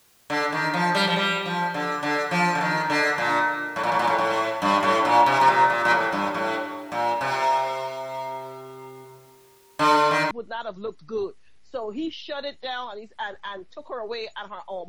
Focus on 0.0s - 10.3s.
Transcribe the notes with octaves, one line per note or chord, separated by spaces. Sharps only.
D3
D#3
F3
G3
F3
G3
F3
D3
D3
F3
D3
D#3
D3
A#2
A2
A#2
A2
A#2
A2
A2
G2
A2
A#2
C3
C3
A#2
A#2
A#2
A2
G2
A2
A#2
C3
D3
D#3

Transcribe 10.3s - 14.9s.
would not have looked good. So he shut it down and he's and, and took her away at her home.